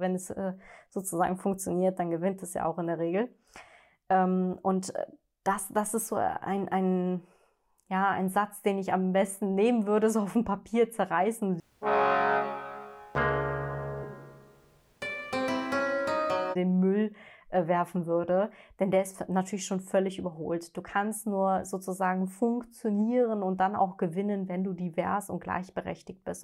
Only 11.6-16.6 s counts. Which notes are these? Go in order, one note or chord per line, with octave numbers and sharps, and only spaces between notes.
C#3 F#3 G#3
C#2 D3 G#3 A#3
D5
C4
E4
C#4
D#4
F#3